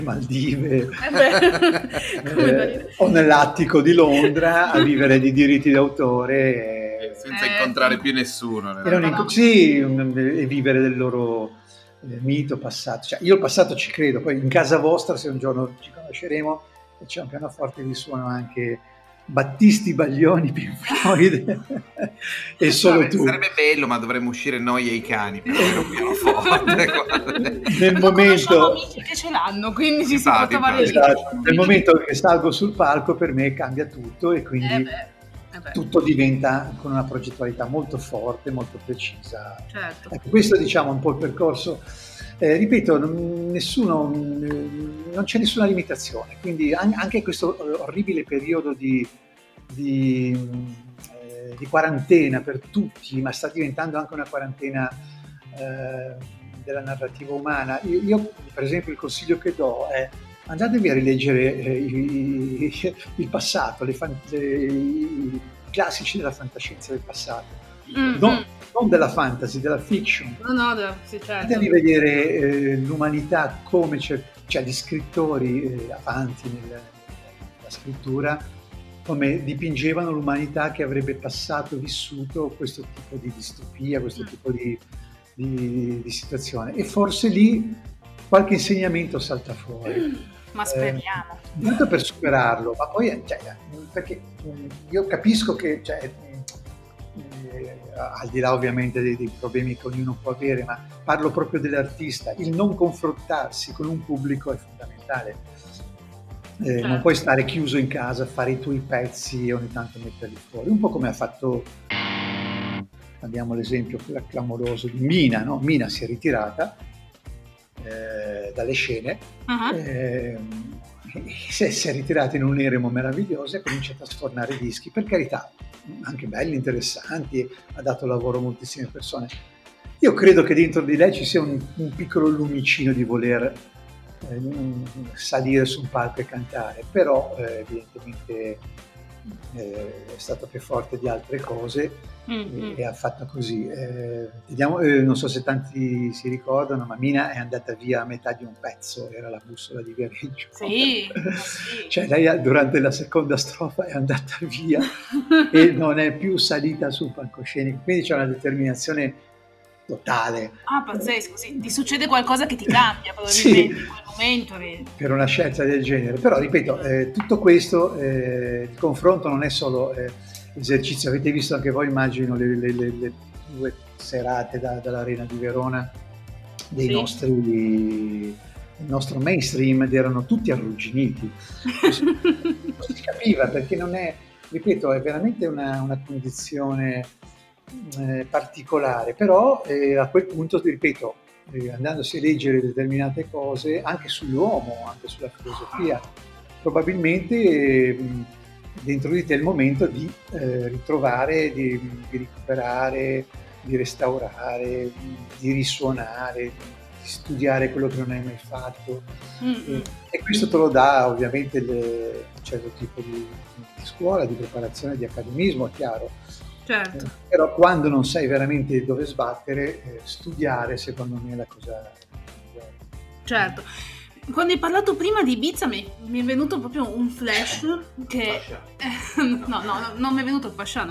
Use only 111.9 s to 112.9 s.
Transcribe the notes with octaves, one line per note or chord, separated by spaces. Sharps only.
G2 A#2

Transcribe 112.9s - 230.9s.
abbiamo l'esempio clamoroso di Mina, no? Mina si è ritirata eh, dalle scene, uh-huh. eh, si è ritirata in un eremo meraviglioso e ha cominciato a sfornare dischi, per carità, anche belli, interessanti, ha dato lavoro a moltissime persone. Io credo che dentro di lei ci sia un, un piccolo lumicino di voler salire su un palco e cantare, però eh, evidentemente eh, è stato più forte di altre cose mm-hmm. e, e, ha fatto così. Eh, vediamo, eh, non so se tanti si ricordano, ma Mina è andata via a metà di un pezzo, era la bussola di Viareggio. Sì, sì. cioè lei durante la seconda strofa è andata via e non è più salita sul palcoscenico, quindi c'è una determinazione totale. Ah, pazzesco, sì. Ti succede qualcosa che ti cambia probabilmente sì, momento. Che... Per una scelta del genere. Però, ripeto, eh, tutto questo, eh, il confronto non è solo eh, esercizio. Avete visto anche voi, immagino, le, le, le, le due serate da, dall'Arena di Verona dei sì. nostri il nostro mainstream ed erano tutti arrugginiti. non si capiva perché non è, ripeto, è veramente una, una condizione eh, particolare, però eh, a quel punto, ripeto, eh, andandosi a leggere determinate cose anche sull'uomo, anche sulla filosofia, probabilmente ehm, dentro di te è il momento di eh, ritrovare, di, di, recuperare, di restaurare, di risuonare, studiare quello che non hai mai fatto. Mm-hmm. E, questo te lo dà ovviamente le, un certo tipo di, di, scuola, di preparazione, di academismo, è chiaro. Certo. Eh, però quando non sai veramente dove sbattere, eh, studiare secondo me è la cosa migliore. Certo. Quando hai parlato prima di Ibiza mi, mi è venuto proprio un flash che... Eh, no, no, no, non mi è venuto il fasciano,